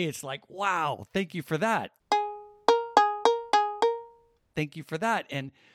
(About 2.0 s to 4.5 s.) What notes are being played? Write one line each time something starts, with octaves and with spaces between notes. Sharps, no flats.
G#4
A#4
G#4
A#4
G#4
A#4